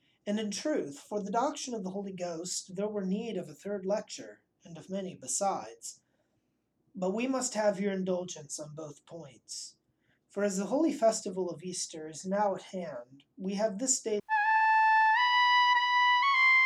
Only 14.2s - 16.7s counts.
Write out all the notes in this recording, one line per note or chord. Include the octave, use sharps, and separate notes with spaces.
A5
G#5
A5
B5
B5
C#6
C6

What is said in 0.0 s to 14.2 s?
And in truth, for the doctrine of the Holy Ghost there were need of a third lecture, and of many besides. But we must have your indulgence on both points. For as the holy festival of Easter is now at hand, we have this day